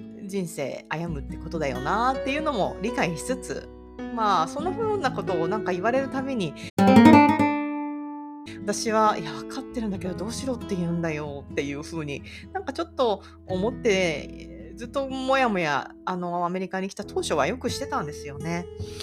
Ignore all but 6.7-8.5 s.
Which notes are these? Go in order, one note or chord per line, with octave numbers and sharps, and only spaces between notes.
G3
C4
A#3
D#4
D4
D#4
D4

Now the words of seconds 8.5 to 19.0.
私はいや分かってるんだけどどうしろって言うんだよっていう風になんかちょっと思ってずっともやもやあのアメリカに来た当初はよくしてたんですよね。